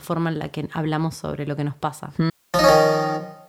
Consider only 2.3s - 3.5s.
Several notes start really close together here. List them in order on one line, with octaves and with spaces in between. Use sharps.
F3 D#4 C#4 D#3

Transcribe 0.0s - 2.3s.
forma en la que hablamos sobre lo que nos pasa.